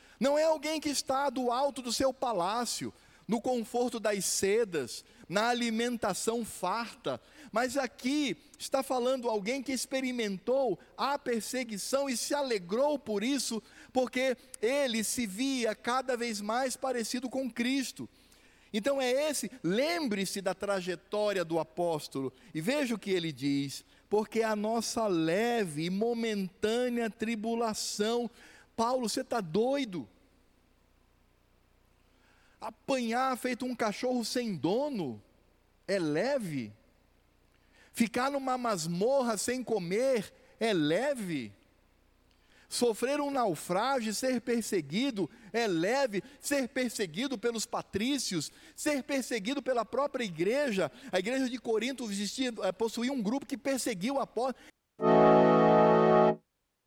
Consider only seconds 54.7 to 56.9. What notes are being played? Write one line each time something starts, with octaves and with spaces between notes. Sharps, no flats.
E3 A3 C#4 F#4 A4 D#5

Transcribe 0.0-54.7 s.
Não é alguém que está do alto do seu palácio, no conforto das sedas, na alimentação farta, mas aqui está falando alguém que experimentou a perseguição e se alegrou por isso, porque ele se via cada vez mais parecido com Cristo. Então é esse, lembre-se da trajetória do apóstolo e veja o que ele diz: porque a nossa leve e momentânea tribulação Paulo, você está doido? Apanhar feito um cachorro sem dono é leve? Ficar numa masmorra sem comer é leve? Sofrer um naufrágio, ser perseguido é leve, ser perseguido pelos patrícios, ser perseguido pela própria igreja. A igreja de Corinto existia, eh, possuía um grupo que perseguiu apóstolo.